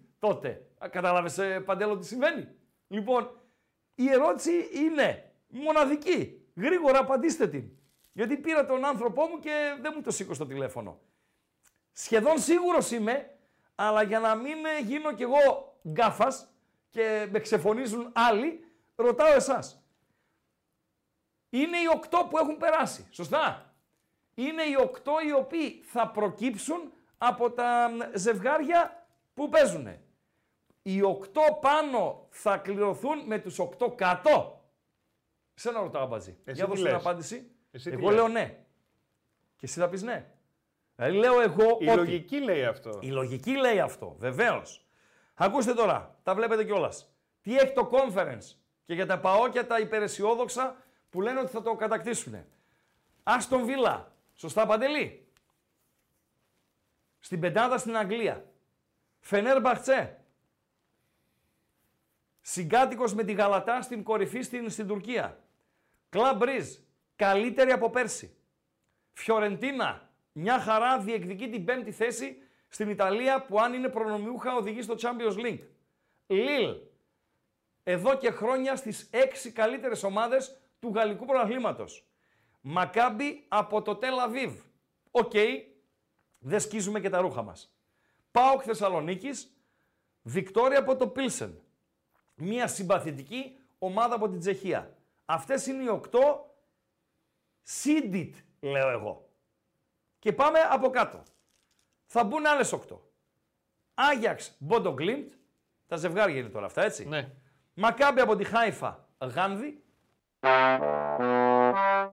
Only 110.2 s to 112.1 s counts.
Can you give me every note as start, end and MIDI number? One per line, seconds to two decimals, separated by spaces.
110.44 110.76 48
110.78 111.18 38
111.19 111.69 47
111.73 112.03 55